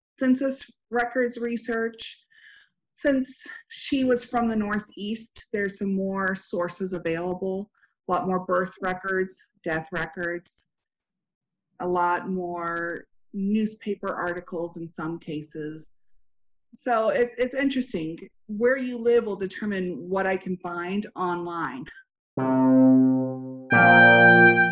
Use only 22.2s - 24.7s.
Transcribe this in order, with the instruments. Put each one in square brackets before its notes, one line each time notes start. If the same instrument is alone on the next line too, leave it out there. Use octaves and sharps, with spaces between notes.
[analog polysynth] C3
[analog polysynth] A#2 F3 [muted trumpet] G5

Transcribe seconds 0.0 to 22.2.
census records research. Since she was from the Northeast, there's some more sources available, a lot more birth records, death records, a lot more newspaper articles in some cases. So it, it's interesting. Where you live will determine what I can find online.